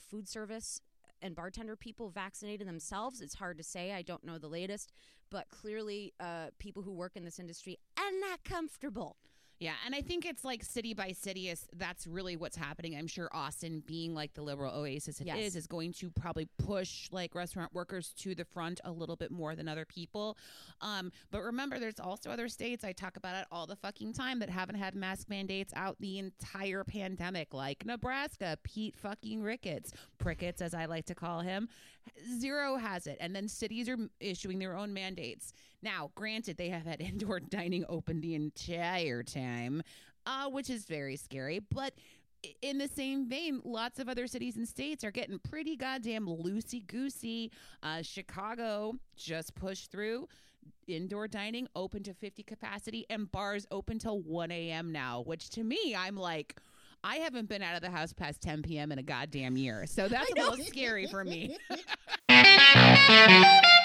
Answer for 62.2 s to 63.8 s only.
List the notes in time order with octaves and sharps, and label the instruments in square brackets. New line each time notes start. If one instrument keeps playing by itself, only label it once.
[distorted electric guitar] B2
G4
C#4
B1
C#5
A3
F#3
G5
F5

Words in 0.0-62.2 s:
food service and bartender people vaccinated themselves. It's hard to say. I don't know the latest, but clearly, uh, people who work in this industry are not comfortable. Yeah, and I think it's like city by city is that's really what's happening. I'm sure Austin, being like the liberal oasis it Yes. is, is going to probably push like restaurant workers to the front a little bit more than other people. Um, but remember, there's also other states I talk about it all the fucking time that haven't had mask mandates out the entire pandemic, like Nebraska, Pete fucking Ricketts, Prickets as I like to call him, zero has it, and then cities are issuing their own mandates. Now, granted, they have had indoor dining open the entire time, uh, which is very scary. But in the same vein, lots of other cities and states are getting pretty goddamn loosey goosey. Uh, Chicago just pushed through indoor dining open to 50 capacity and bars open till 1 a.m. now, which to me, I'm like, I haven't been out of the house past 10 p.m. in a goddamn year. So that's a little scary for me.